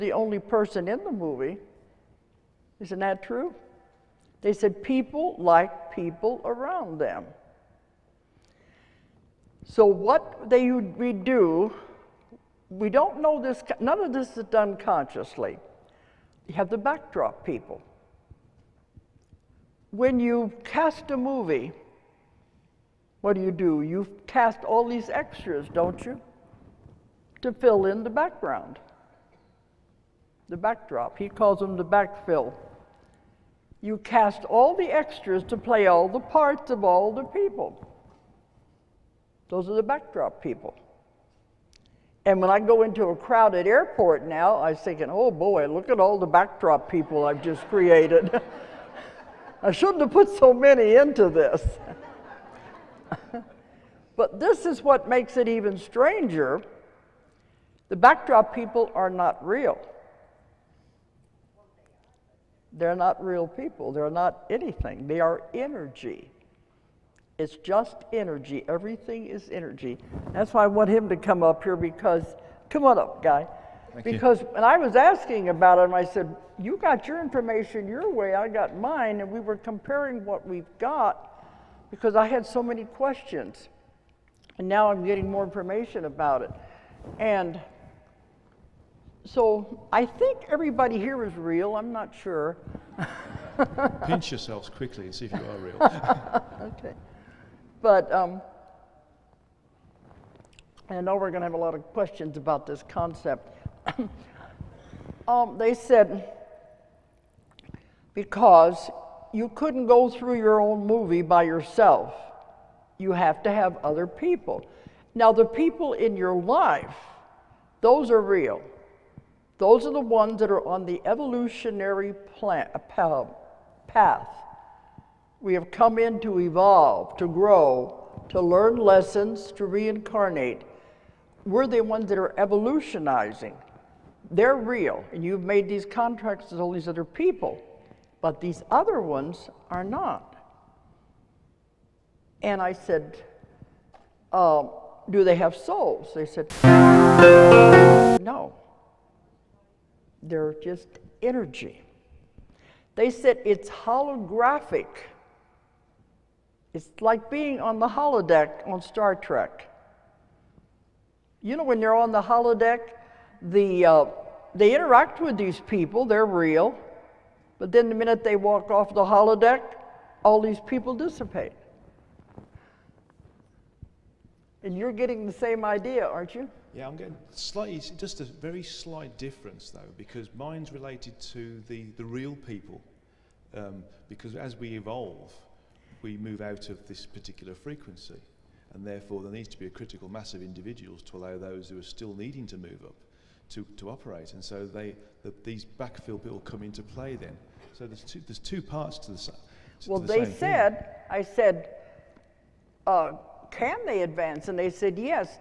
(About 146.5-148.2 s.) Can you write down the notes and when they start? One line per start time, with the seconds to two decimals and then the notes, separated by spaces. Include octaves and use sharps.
146.64 C3 F3
147.19 F4 C5
147.51 A#3
147.73 F#4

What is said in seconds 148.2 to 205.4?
No. They're just energy. They said it's holographic. It's like being on the holodeck on Star Trek. You know, when you're on the holodeck, the, uh, they interact with these people, they're real, but then the minute they walk off the holodeck, all these people dissipate. And you're getting the same idea, aren't you? Yeah, I'm getting slightly, just a very slight difference though, because mine's related to the, the real people. Um, because as we evolve, we move out of this particular frequency. And therefore, there needs to be a critical mass of individuals to allow those who are still needing to move up to, to operate. And so they, the, these backfill people come into play then. So there's two, there's two parts to the, to Well, the they same thing. said, I said, uh, can they advance? And they said, yes,